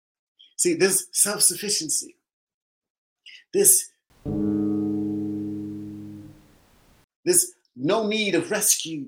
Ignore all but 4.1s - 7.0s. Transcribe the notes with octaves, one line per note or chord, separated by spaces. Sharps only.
G#2 D3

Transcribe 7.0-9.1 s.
this no need of rescue